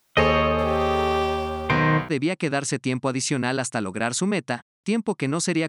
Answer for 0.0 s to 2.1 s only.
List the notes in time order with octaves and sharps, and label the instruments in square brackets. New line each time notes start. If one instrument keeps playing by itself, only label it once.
[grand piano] D#2 [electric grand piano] G#4 A4 C5 [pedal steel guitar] C#5 D#5
[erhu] G4
[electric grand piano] B1 B3 D7 [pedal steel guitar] D#3 C5